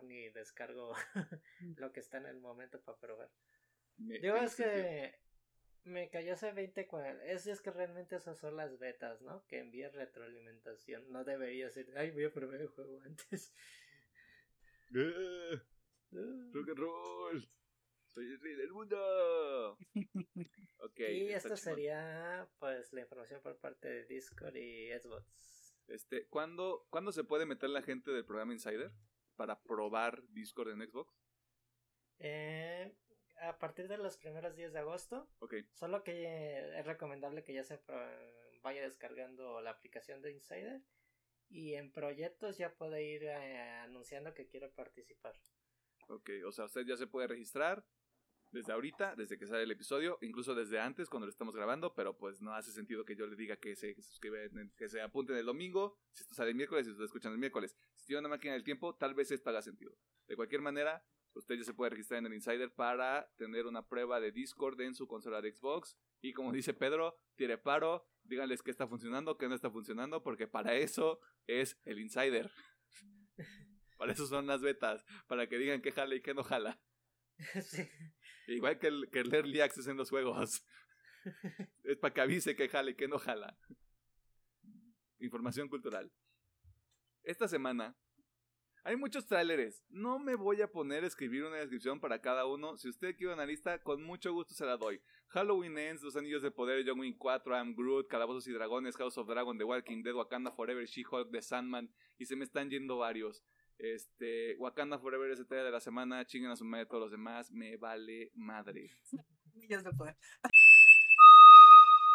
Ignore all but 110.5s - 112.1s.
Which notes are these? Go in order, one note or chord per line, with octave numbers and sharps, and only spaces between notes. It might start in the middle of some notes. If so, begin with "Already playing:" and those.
E7
D#6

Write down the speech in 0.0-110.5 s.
ni descargo lo que está en el momento para probar. Me- Digo, es sentido. que me cayó hace 20 cua- es, es que realmente esas son las betas, ¿no? Que envíe retroalimentación. No debería ser, ay, voy a probar el juego antes. Eh, rock and roll. Soy el rey del mundo. Ok. y esta sería, pues, la información por parte de Discord y Xbox. Este, ¿cuándo, ¿Cuándo se puede meter la gente del programa Insider para probar Discord en Xbox? Eh, a partir de los primeros días de agosto, Ok. Solo que es recomendable que ya se vaya descargando la aplicación de Insider y en proyectos ya puede ir eh, anunciando que quiere participar. Ok, o sea, usted ya se puede registrar desde ahorita, desde que sale el episodio, incluso desde antes cuando lo estamos grabando, pero pues no hace sentido que yo le diga que se, que se suscriben, que se apunten el domingo, si esto sale el miércoles, si ustedes escuchan el miércoles. Si tiene una máquina del tiempo, tal vez esto haga sentido. De cualquier manera, Usted ya se puede registrar en el Insider para tener una prueba de Discord en su consola de Xbox. Y como dice Pedro, tire paro, díganles qué está funcionando, qué no está funcionando, porque para eso es el Insider. para eso son las betas, para que digan qué jala y qué no jala. Igual que el, que el Early Access en los juegos. es para que avise que jala y que no jala. Información cultural. Esta semana hay muchos tráileres. No me voy a poner a escribir una descripción para cada uno. Si usted quiere una lista, con mucho gusto se la doy. Halloween Ends, Los Anillos de Poder, John Wick 4, I'm Groot, Calabozos y Dragones, House of Dragon, The Walking Dead, Wakanda Forever, She-Hulk, The Sandman. Y se me están yendo varios. Este, Wakanda Forever es el de la semana. Chinguen a su madre todos los demás. Me vale madre. Anillos de Poder.